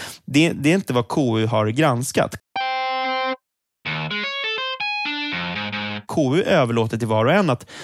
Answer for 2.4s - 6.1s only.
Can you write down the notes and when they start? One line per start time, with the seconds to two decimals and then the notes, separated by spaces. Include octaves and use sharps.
2.56 C5 G5
3.86 D#2
4.11 G#3
4.23 C#5
4.44 A4
4.58 C5
4.81 G#5
5.05 D4
5.32 F2
5.56 G#2
5.73 G#2